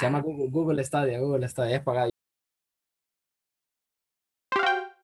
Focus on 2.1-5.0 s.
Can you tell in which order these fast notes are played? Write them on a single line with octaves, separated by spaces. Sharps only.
C5 G4 F5 F#4 G5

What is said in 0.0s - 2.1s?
Se llama Google, Google Stadia, Google Stadia, es pagado.